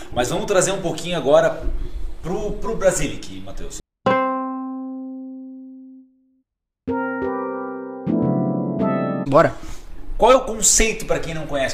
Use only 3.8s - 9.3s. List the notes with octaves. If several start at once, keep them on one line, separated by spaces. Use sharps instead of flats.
C4 C5
C4 A#4
G4 B4
F3 A3 B3 D4 E4
C#3 F#3
G3 C4 A4 D#5 E5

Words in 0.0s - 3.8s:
Mas vamos trazer um pouquinho agora pro, pro Brasilic, Matheus.